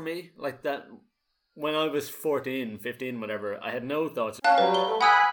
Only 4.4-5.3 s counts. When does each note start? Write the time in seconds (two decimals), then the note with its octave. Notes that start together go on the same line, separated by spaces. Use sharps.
4.44 C#4 F5 A5 F#6
4.58 F#3 G3 B4
4.74 G7
4.86 A3
5.01 F#5 G#5 B5 D#6 E6 F#6